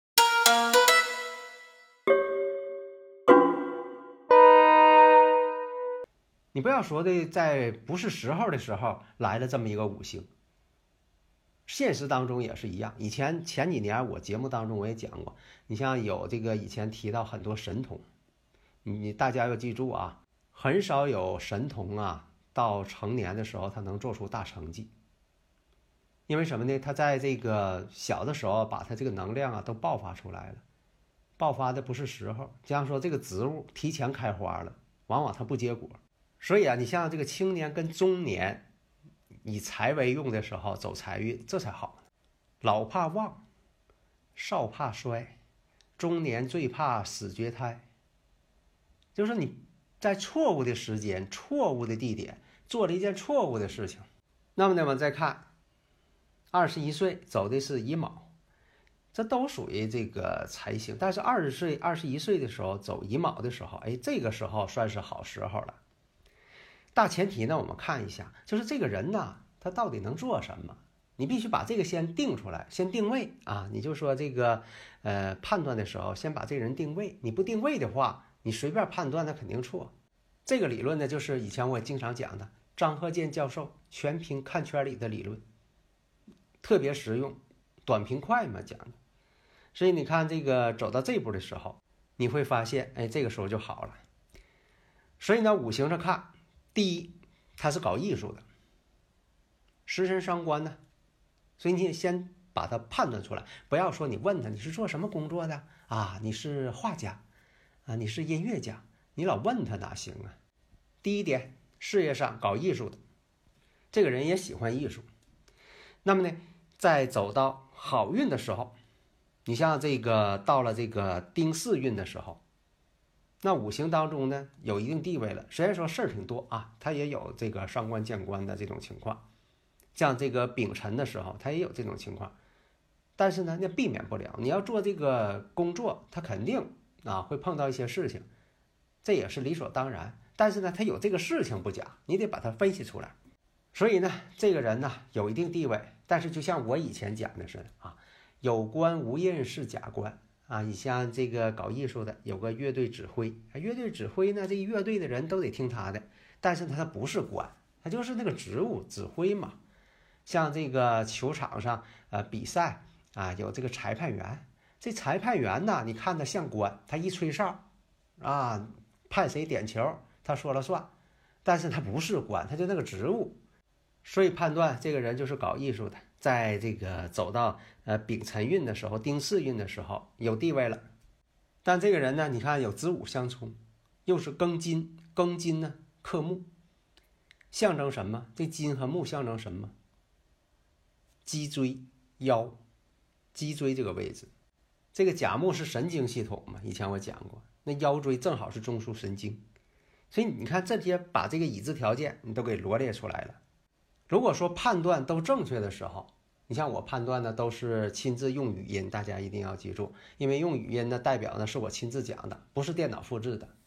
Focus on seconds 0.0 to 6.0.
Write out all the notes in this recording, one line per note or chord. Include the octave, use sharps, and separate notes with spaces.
A#4
A#3
B4
E5
G4 C#5
C#4 D4 F4 F#4 B4 C#6
D#4 B4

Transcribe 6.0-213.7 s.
你不要说的在不是时候的时候来了这么一个五行。现实当中也是一样。以前前几年我节目当中我也讲过，你像有这个以前提到很多神童，你大家要记住啊，很少有神童啊到成年的时候他能做出大成绩。因为什么呢？他在这个小的时候把他这个能量啊都爆发出来了。爆发的不是时候，就像说这个植物提前开花了，往往它不结果。所以啊，你像这个青年跟中年以财为用的时候走财运，这才好。老怕旺，少怕衰，中年最怕死绝胎。就是你在错误的时间、错误的地点做了一件错误的事情。那么呢，我们再看二十一岁走的是乙卯，这都属于这个财星。但是二十岁、二十一岁的时候走乙卯的时候，哎，这个时候算是好时候了。大前提呢，我们看一下，就是这个人呢，他到底能做什么？你必须把这个先定出来，先定位啊。你就说这个，呃，判断的时候，先把这个人定位。你不定位的话，你随便判断，那肯定错。这个理论呢，就是以前我也经常讲的张鹤健教授全凭看圈里的理论，特别实用，短平快嘛讲的。所以你看这个走到这步的时候，你会发现，哎，这个时候就好了。所以呢，五行上看。第一，他是搞艺术的，食神伤官呢，所以你也先把它判断出来，不要说你问他你是做什么工作的啊？你是画家啊？你是音乐家？你老问他哪行啊？第一点，事业上搞艺术的，这个人也喜欢艺术。那么呢，在走到好运的时候，你像这个到了这个丁巳运的时候。那五行当中呢，有一定地位了。虽然说事儿挺多啊，他也有这个伤官见官的这种情况，像这个丙辰的时候，他也有这种情况。但是呢，那避免不了。你要做这个工作，他肯定啊会碰到一些事情，这也是理所当然。但是呢，他有这个事情不假，你得把它分析出来。所以呢，这个人呢有一定地位，但是就像我以前讲的似的啊，有官无印是假官。啊，你像这个搞艺术的，有个乐队指挥，乐队指挥呢，这乐队的人都得听他的，但是他不是官，他就是那个职务指挥嘛。像这个球场上，呃，比赛啊，有这个裁判员，这裁判员呢，你看他像官，他一吹哨，啊，判谁点球，他说了算，但是他不是官，他就那个职务。所以判断这个人就是搞艺术的，在这个走到呃丙辰运的时候，丁巳运的时候有地位了。但这个人呢，你看有子午相冲，又是庚金，庚金呢克木，象征什么？这金和木象征什么？脊椎腰，脊椎这个位置，这个甲木是神经系统嘛？以前我讲过，那腰椎正好是中枢神经，所以你看这些把这个已知条件你都给罗列出来了。如果说判断都正确的时候，你像我判断的都是亲自用语音，大家一定要记住，因为用语音呢代表呢是我亲自讲的，不是电脑复制的，